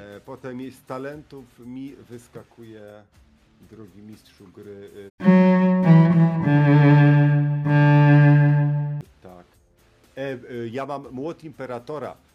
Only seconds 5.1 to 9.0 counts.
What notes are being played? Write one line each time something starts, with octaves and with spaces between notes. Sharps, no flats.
F#3
E3
E3
D3
D3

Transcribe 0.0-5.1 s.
e, potem z talentów mi wyskakuje drugi mistrzu gry,